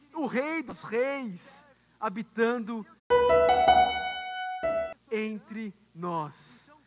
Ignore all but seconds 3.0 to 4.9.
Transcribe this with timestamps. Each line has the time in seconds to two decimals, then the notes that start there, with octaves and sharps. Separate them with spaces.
3.10 B4
3.29 E5
3.49 F#5
3.68 F#5
4.63 E5